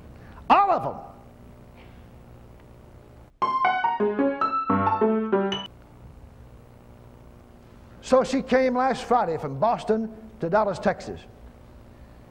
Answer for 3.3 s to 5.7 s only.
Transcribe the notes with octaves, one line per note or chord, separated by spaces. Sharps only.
C6
F#5
A#5
G#3
C#4
E6
G2
A5
A3
G3
F#7